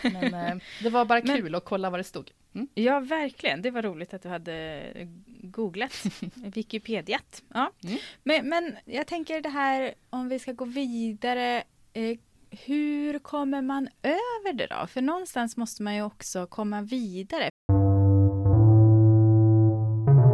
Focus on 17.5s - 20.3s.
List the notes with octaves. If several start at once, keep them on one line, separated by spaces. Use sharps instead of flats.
G2
G2
A2
C#3
B2